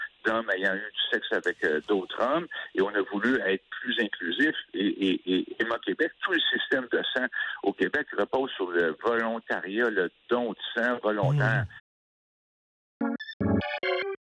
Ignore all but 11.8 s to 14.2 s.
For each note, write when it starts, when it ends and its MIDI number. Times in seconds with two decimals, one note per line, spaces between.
13.01 13.15 58
13.01 13.15 61
13.20 13.33 93
13.41 13.60 41
13.41 13.60 44
13.41 13.60 55
13.41 13.60 57
13.41 13.60 61
13.61 13.78 74
13.61 13.78 78
13.61 13.78 80
13.83 14.02 66
13.83 14.02 72
13.83 14.02 73
13.83 14.02 77
13.83 14.02 84
14.02 14.14 67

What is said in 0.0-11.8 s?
d'hommes ayant eu du sexe avec euh, d'autres hommes, et on a voulu être plus inclusif. Et, et, et Emma Québec, tout le système de sang au Québec repose sur le volontariat, le don de sang volontaire.